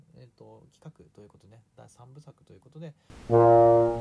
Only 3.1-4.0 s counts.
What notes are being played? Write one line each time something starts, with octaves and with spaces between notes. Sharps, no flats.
A#2